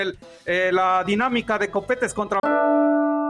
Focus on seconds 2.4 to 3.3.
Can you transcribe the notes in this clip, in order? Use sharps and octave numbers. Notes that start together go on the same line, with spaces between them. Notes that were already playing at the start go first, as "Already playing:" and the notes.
D4 E5